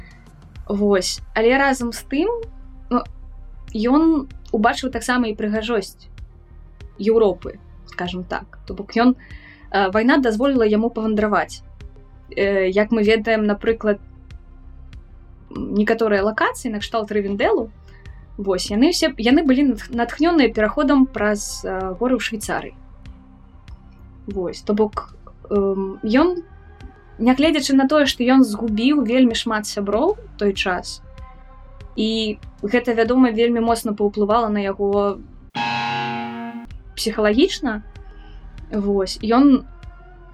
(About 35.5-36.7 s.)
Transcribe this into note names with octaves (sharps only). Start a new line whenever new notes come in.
A#3 G#5 A#5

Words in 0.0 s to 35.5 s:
Вось. Але разам з тым ну, ён убачыў таксама і прыгажосць Еўропы скажем так. То бок ён вайна дазволіла яму павандраваць. Э, як мы ведаем напрыклад некаторыя лакацыі накшталт рэвенделу Вось яны все яны былі натхнёныя пераходам праз горы ў швейцарый Вось то бок ён э, нягледзячы на тое што ён згубіў вельмі шмат сяброў той час і гэта вядома вельмі моцна паўплывала на яго